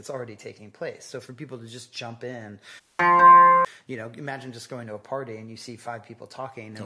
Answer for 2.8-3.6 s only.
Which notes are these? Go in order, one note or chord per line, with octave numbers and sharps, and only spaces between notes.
F3
C5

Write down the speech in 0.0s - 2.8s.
It's already taking place. So for people to just jump in